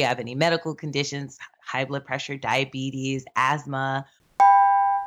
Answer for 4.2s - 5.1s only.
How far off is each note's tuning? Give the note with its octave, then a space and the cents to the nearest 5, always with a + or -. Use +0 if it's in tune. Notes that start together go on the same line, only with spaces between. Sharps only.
G5 +25 B5 +5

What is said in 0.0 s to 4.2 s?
have any medical conditions, high blood pressure, diabetes, asthma,